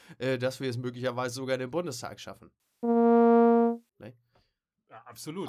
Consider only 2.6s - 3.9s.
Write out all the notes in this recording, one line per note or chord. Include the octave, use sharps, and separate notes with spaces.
A#3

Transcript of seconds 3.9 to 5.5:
Ne? Ja, absolut.